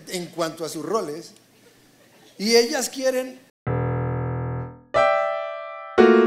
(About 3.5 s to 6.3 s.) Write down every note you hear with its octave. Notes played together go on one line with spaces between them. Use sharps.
E1
D5 E5 G5
A3 A#3 F4 F#4